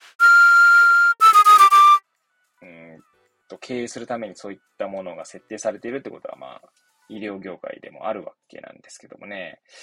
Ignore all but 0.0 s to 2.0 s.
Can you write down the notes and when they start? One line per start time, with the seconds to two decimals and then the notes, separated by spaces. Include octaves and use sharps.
0.20 F6
1.21 E6
1.34 D#6
1.45 D#6
1.59 D6
1.71 D6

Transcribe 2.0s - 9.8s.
うんと経営するためにそういったものが設定されているってことはまあ医療業界でもあるわけなんですけどもね。